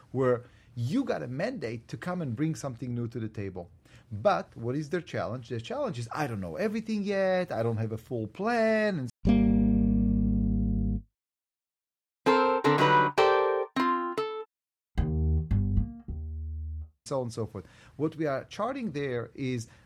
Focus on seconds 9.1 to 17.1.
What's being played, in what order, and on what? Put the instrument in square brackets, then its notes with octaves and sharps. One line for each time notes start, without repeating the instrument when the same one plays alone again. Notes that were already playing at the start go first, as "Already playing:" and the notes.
[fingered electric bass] G#1 G3 A#3
[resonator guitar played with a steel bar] C4 A4 A#4 C5
D3 C4 A4 A#4
D3 F#3 G3 D#4 F4 B4
G4 A4 A#4 C5 D5 G5
C4 F4
A4
[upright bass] D#2
G1
A#3
D#2